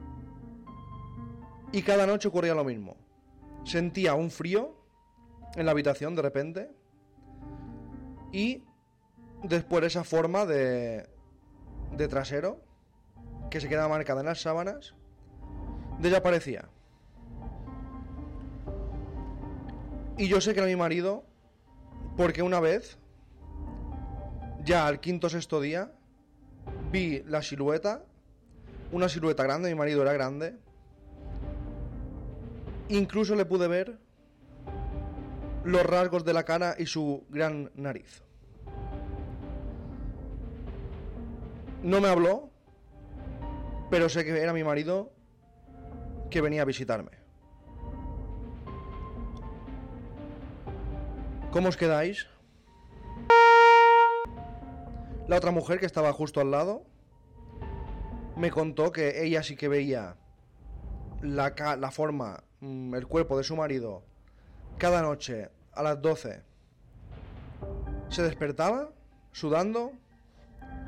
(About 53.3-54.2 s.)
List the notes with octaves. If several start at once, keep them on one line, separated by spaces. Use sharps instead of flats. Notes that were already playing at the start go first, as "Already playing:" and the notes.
Already playing: A#4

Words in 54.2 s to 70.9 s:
La otra mujer que estaba justo al lado me contó que ella sí que veía la, la forma, mm, el cuerpo de su marido cada noche a las 12. Se despertaba, sudando,